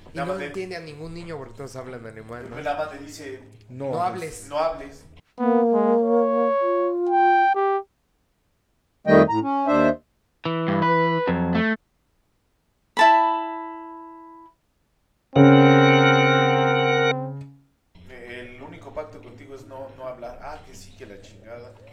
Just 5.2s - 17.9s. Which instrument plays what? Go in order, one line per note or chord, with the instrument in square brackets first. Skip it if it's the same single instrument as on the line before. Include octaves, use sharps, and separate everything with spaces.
[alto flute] A#3 [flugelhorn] B3
[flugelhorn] G#3
C#5
[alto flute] F4
[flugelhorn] G5
G4
[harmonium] F2 D#3 G3 A3 D#5 G5
A2 A#5
C#4
D#2 D4 C5 E5
[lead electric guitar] E3
[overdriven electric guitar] G2
B4
[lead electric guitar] F2 F#3
[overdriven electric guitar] A3
[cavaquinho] E4 A5 B5
[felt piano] C#3 [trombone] C4 [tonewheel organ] A#4 F#5